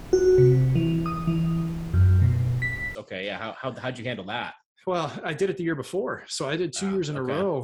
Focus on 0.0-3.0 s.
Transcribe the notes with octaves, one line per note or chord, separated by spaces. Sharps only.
F#4
C3
E3
D#6
E3
F#2
B2
B6